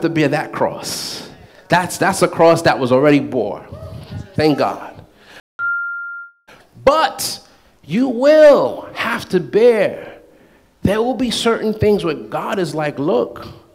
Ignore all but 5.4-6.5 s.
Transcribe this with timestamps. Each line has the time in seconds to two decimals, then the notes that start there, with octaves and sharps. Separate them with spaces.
5.59 F6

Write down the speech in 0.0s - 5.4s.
to bear that cross. That's, that's a cross that was already bore. Thank God.